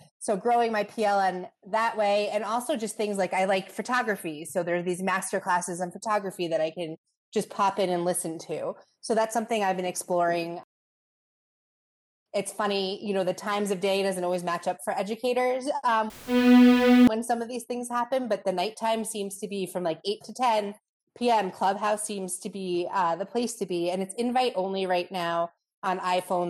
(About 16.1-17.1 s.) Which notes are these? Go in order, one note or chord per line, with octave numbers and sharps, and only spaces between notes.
B3
B3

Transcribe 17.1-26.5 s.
when some of these things happen, but the nighttime seems to be from like 8 to 10 p.m. Clubhouse seems to be uh, the place to be. And it's invite only right now on iPhone.